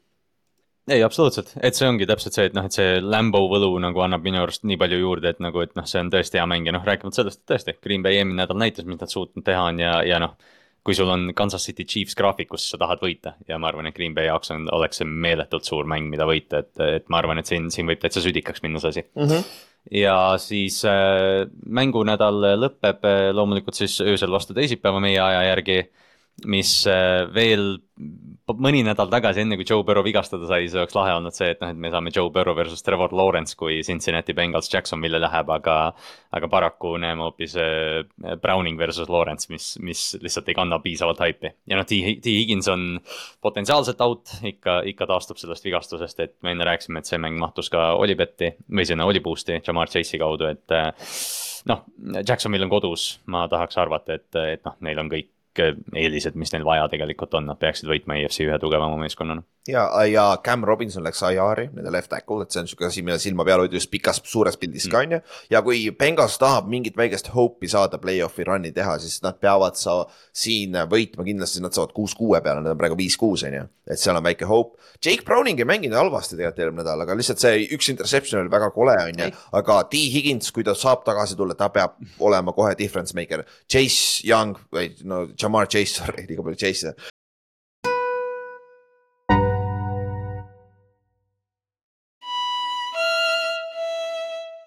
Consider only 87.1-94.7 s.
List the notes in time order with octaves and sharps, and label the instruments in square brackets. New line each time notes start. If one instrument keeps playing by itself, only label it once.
[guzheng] B4
[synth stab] A#1 G2 B4 F#5 A#5
[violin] B5
E5 F6
E5